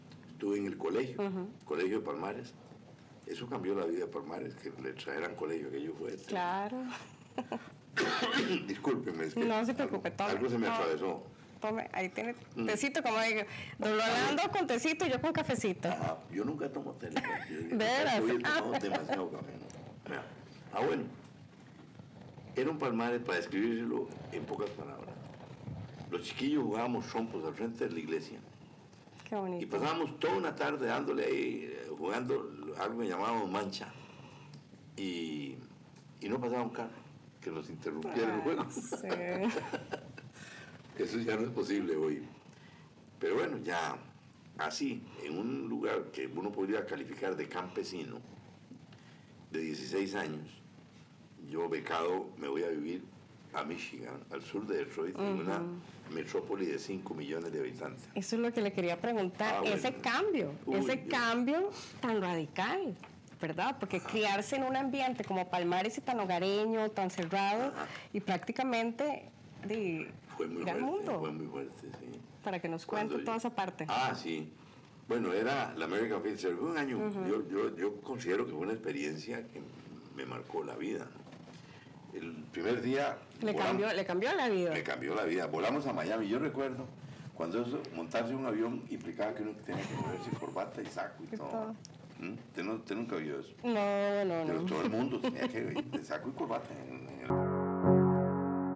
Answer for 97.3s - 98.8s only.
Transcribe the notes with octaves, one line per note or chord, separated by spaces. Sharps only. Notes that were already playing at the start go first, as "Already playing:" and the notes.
Already playing: F#2 C#3 F#3
F#2 C#3 F#3